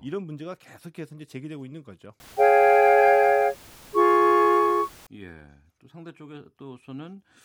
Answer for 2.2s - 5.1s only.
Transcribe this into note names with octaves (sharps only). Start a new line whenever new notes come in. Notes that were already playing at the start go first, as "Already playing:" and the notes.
G#4 C#5 F5 G5
F4 G#4 C#6